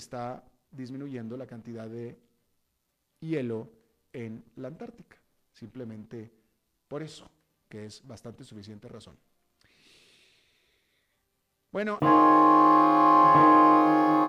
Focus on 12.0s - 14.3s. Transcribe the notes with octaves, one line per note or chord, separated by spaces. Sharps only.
D#3 C4 F4 G#4 C#5
D#3